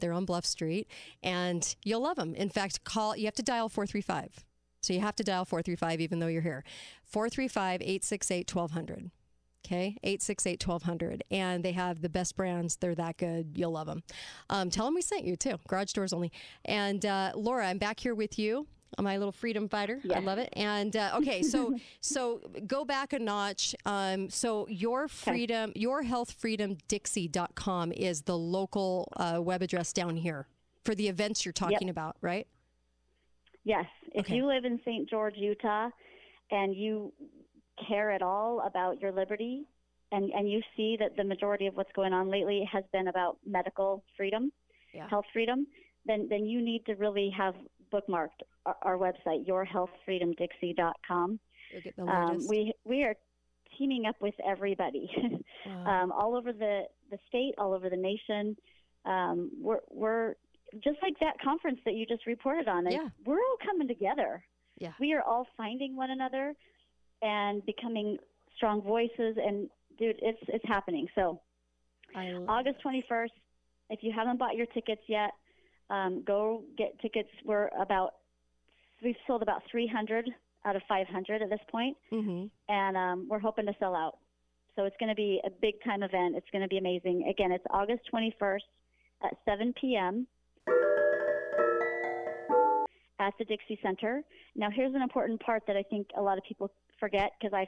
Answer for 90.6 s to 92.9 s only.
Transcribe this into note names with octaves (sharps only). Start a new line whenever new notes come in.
F4 G#4 B4 D#5
D5
D5
D#5
D5
D#5
D5
F4 A#4 D#5
F5
F#5
D#5
D#4 G#4 B4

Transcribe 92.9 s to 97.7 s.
at the Dixie Center. Now, here's an important part that I think a lot of people forget because I